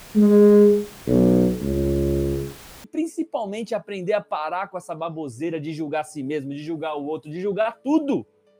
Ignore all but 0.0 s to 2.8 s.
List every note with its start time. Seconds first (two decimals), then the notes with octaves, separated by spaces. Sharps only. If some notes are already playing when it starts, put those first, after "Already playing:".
0.15 G#3
1.07 B1
1.61 C#2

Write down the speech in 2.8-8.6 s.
principalmente aprender a parar com essa baboseira de julgar a si mesmo, de julgar o outro, de julgar tudo.